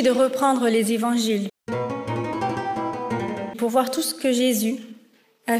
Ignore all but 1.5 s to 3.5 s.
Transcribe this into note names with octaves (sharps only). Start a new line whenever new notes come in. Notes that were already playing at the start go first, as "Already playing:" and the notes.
A#3
B2 B3
C#4
A#2 D#4
C#4
D#4
E4
B2 G4
E4
G4
B2 E4
B3
A#2 A#3
G3
G#3
G3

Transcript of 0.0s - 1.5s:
de reprendre les évangiles